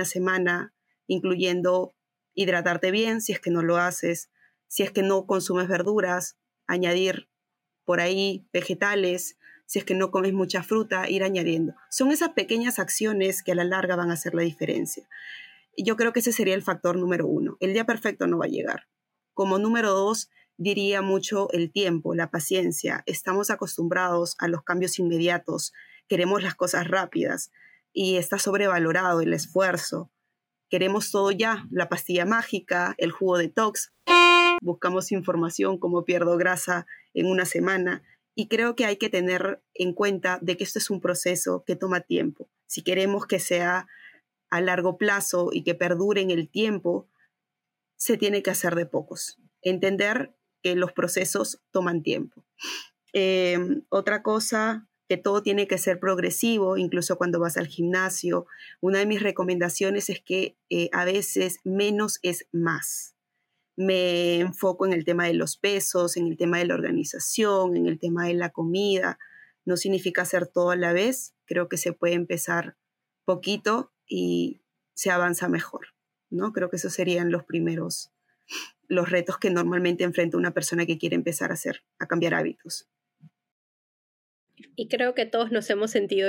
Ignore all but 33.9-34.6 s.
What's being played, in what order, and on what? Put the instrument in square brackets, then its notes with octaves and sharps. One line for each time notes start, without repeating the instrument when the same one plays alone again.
[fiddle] F4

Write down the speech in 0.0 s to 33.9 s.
semana incluyendo hidratarte bien si es que no lo haces, si es que no consumes verduras, añadir por ahí vegetales, si es que no comes mucha fruta, ir añadiendo. Son esas pequeñas acciones que a la larga van a hacer la diferencia. Yo creo que ese sería el factor número uno. El día perfecto no va a llegar. Como número dos, diría mucho el tiempo, la paciencia. Estamos acostumbrados a los cambios inmediatos, queremos las cosas rápidas y está sobrevalorado el esfuerzo. Queremos todo ya, la pastilla mágica, el jugo detox,